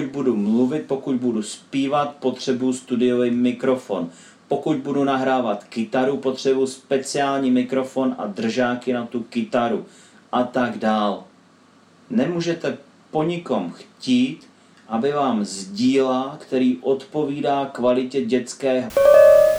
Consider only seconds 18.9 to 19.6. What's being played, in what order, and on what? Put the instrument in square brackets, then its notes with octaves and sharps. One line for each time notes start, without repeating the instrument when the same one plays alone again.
[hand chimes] C#5
D5
D#5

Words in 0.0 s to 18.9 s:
budu mluvit, pokud budu zpívat, potřebuji studiový mikrofon. Pokud budu nahrávat kytaru, potřebuji speciální mikrofon a držáky na tu kytaru a tak dál. Nemůžete po nikom chtít, aby vám z díla, který odpovídá kvalitě dětské